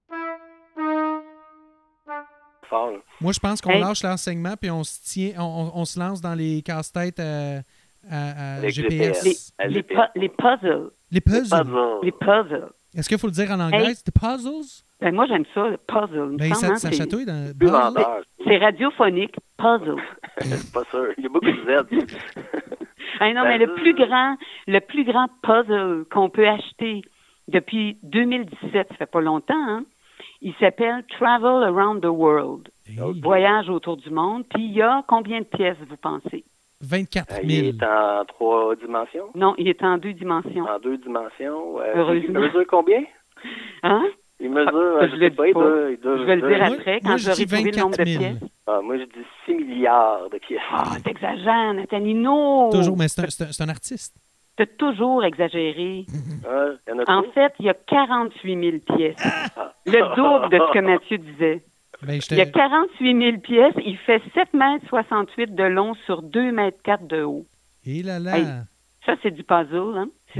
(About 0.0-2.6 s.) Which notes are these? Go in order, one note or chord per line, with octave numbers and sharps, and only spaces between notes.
E4
D#4
D4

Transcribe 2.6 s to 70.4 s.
fort. là? Moi, je pense qu'on Hey. lâche l'enseignement puis on se tient, on, on- on se lance dans les casse-têtes à, à- GPS. GPS. Les, À les, GPS. pu- les puzzles, Les puzzles. Puzzle. les puzzles. Est-ce qu'il faut le dire en anglais? Hey. C'est puzzles? Ben, moi, j'aime ça, le puzzle. Ben, ça, hein, ça c'est- chatouille dans vendeur. C'est radiophonique, puzzle. C'est pas sûr. Il y a beaucoup de Z. Ah non, Ben, mais le euh, plus grand, le plus grand puzzle qu'on peut acheter depuis 2017, ça fait pas longtemps, hein, il s'appelle Travel Around the World. Hey, Voyage autour du monde. Puis il y a combien de pièces, vous pensez? 24 000. Il est en trois dimensions, Non, il est en deux dimensions. en deux dimensions. Euh, Heureusement. Il mesure combien? Hein? Il mesure, Ah, euh, je sais pas, doit- Je vais le dire après, moi, quand je j'aurai trouvé le nombre de 24 000. pièces. Ah, moi, je dis 6 milliards de pièces. Ah, t'exagères, Natalino! Toujours, mais c'est un, un- artiste. T'as toujours exagéré. Y en a En trop? fait, il y a 48 000 pièces. Ah. Le double de ce que Mathieu disait. Ben, je te- Il y a 48 000 pièces. Il fait 7 mètres 68 de long sur 2 mètres 4 de haut. Et là là. Hey, Ça, c'est du puzzle, hein? C'est